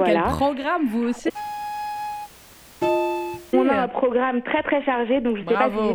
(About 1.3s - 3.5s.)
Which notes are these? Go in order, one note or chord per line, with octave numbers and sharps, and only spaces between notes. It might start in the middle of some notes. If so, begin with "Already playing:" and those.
G#5
F4 D#5 A5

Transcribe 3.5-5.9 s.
On a un programme très très chargé, donc je ne sais pas si j'ai le